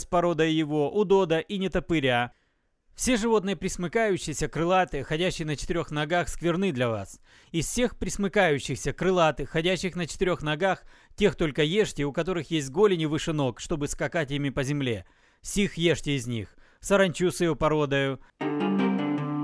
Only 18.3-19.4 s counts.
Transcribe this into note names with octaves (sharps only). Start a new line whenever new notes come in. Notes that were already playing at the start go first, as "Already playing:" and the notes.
D3 D#4 G4
G3 F4 G#4
C4 G4 A#4
D3 D4
D3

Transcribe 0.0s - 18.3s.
с порода его, удода и нетопыря, все животные присмыкающиеся, крылатые, ходящие на четырех ногах, скверны для вас. Из всех присмыкающихся, крылатых, ходящих на четырех ногах, тех только ешьте, у которых есть голени выше ног, чтобы скакать ими по земле. Сих ешьте из них. Саранчу с ее породою,